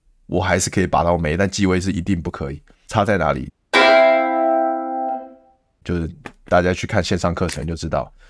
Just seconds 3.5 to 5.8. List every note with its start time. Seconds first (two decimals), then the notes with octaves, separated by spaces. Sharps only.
3.74 C4 E4 F5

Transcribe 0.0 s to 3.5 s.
我还是可以把到眉，但纪威是一定不可以。差在哪里？